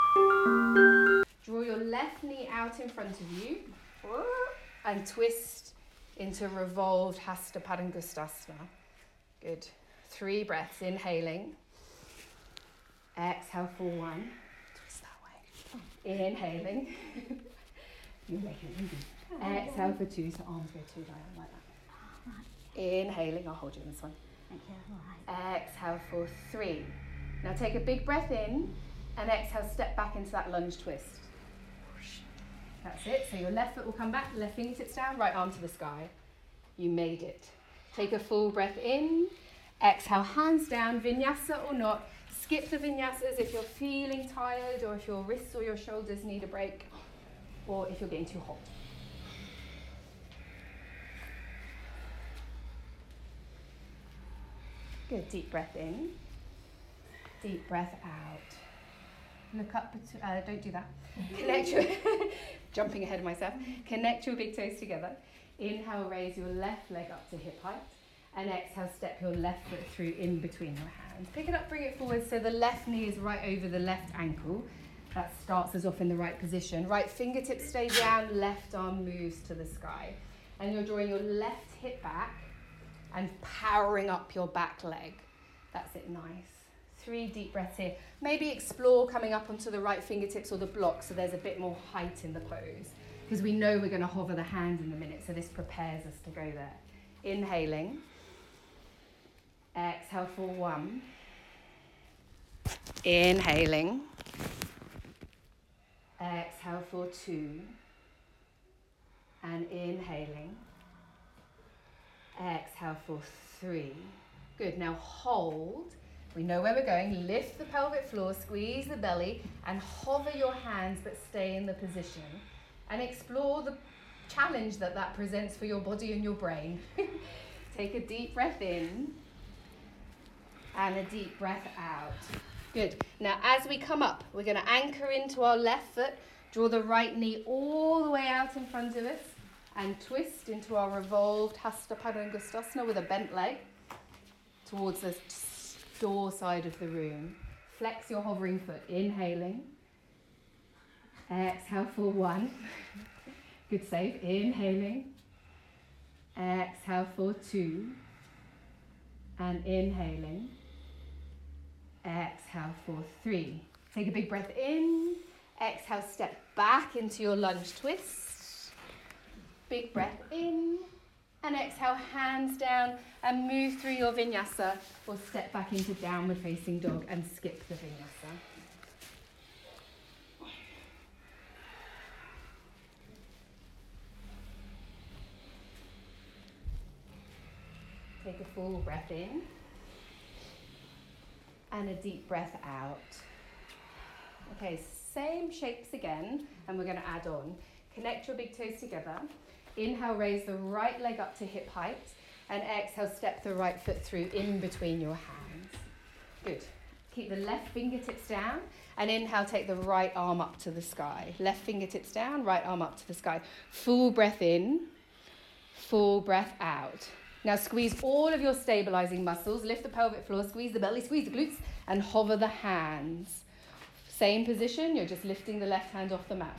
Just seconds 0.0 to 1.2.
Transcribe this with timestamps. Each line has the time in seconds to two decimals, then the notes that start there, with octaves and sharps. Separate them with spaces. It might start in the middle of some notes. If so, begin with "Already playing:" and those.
Already playing: D6
0.16 G4
0.30 F6
0.46 A#3
0.76 G4 G6
1.06 G4 F6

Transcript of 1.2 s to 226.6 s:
draw your left knee out in front of you, and twist into revolved Hasta Padangusthasana. Good. Three breaths, inhaling. Exhale for one. Twist that way. Inhaling. You make it easy. Exhale for two, so arms go two down like that. Inhaling, I'll hold you in this one. Thank you. Exhale for three. Now take a big breath in and exhale, step back into that lunge twist. That's it. So your left foot will come back, left fingertips down, right arm to the sky. You made it. Take a full breath in. Exhale, hands down, vinyasa or not. Skip the vinyasas if you're feeling tired or if your wrists or your shoulders need a break or if you're getting too hot. Good, deep breath in, deep breath out. Look up, bet- uh, don't do that. Connect your, jumping ahead of myself. Connect your big toes together. Inhale, raise your left leg up to hip height. And exhale, step your left foot through in between your hands. Pick it up, bring it forward so the left knee is right over the left ankle. That starts us off in the right position. Right fingertips stay down, left arm moves to the sky. And you're drawing your left hip back and powering up your back leg. That's it, nice. Three deep breaths here. Maybe explore coming up onto the right fingertips or the block so there's a bit more height in the pose. Because we know we're going to hover the hand in a minute, so this prepares us to go there. Inhaling. Exhale for one. Inhaling. Exhale for two. And inhaling. Exhale for three. Good. Now hold. We know where we're going. Lift the pelvic floor, squeeze the belly, and hover your hands, but stay in the position. And explore the challenge that that presents for your body and your brain. Take a deep breath in and a deep breath out. Good. Now, as we come up, we're going to anchor into our left foot, draw the right knee all the way out in front of us, and twist into our revolved Hasta Padangusthasana with a bent leg towards the door side of the room. Flex your hovering foot, inhaling. Exhale for one. Good save. Inhaling. Exhale for two. And inhaling. Exhale for three. Take a big breath in. Exhale, step back into your lunge twist. Big breath in and exhale, hands down, and move through your vinyasa or step back into downward facing dog and skip the vinyasa. Take a full breath in and a deep breath out. Okay, same shapes again, and we're going to add on. Connect your big toes together. Inhale, raise the right leg up to hip height. And exhale, step the right foot through in between your hands. Good. Keep the left fingertips down. And inhale, take the right arm up to the sky. Left fingertips down, right arm up to the sky. Full breath in, full breath out. Now squeeze all of your stabilizing muscles. Lift the pelvic floor, squeeze the belly, squeeze the glutes, and hover the hands. Same position, you're just lifting the left hand off the mat.